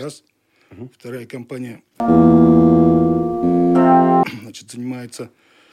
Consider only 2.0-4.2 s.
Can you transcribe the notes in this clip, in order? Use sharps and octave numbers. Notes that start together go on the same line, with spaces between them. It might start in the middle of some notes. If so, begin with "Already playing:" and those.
Already playing: A#2 A#3
E2
F2
C3 C4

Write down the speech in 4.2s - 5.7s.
значит, занимается